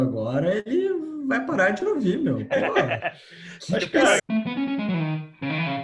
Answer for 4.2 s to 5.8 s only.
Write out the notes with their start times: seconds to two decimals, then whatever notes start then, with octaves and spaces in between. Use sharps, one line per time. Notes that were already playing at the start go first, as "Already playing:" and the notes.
4.30 A3
4.47 B3
4.57 C#4
4.68 C#4
4.79 G#3
4.89 F#3
4.94 E3
5.00 D#3
5.42 C#3
5.50 D#3
5.58 E3
5.66 C#3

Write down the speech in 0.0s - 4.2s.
agora, ele vai parar de ouvir, meu. Mas, cara,